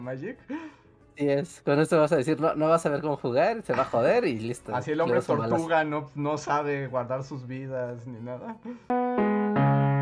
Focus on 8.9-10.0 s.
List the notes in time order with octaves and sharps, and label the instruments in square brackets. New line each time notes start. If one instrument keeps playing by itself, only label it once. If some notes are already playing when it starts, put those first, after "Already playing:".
Already playing: [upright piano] B3
G#3
C#3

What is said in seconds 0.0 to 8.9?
Magic. Sí es. Con esto vas a decir, no, no vas a ver cómo jugar, se va a joder y listo. Así el hombre tortuga no, no sabe guardar sus vidas ni nada.